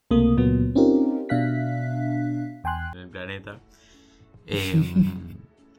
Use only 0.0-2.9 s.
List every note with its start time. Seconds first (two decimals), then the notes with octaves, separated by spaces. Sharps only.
0.11 C#2 C3 A3 A#3 D#6
0.37 C#2 A#2 F#3 B3
0.75 C4 C#4 D#4 F4 G4 A#4
1.29 B2 D4 E5 F5 F#6 B6
2.64 E2 G5 G#5 C6 F#6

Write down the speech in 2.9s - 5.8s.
el planeta. Em,